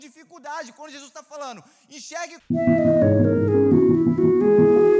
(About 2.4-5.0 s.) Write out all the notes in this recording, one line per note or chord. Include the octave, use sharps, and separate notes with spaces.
E3
E5
E3
D#5
E3
G#2 C#5
E3
A#4
G#2
G#4
C#4
E3 F#4
E3
E4
E3
F#4
E3
G#3 G#4
E3
F#4